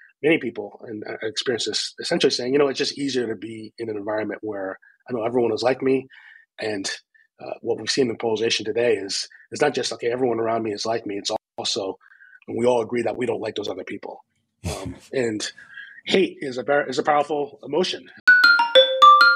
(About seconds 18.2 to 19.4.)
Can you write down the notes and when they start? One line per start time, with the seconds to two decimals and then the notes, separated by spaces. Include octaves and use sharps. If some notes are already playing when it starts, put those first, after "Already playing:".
18.28 F#6
18.44 F6
18.59 A#5
18.75 C5
19.02 D6
19.21 F6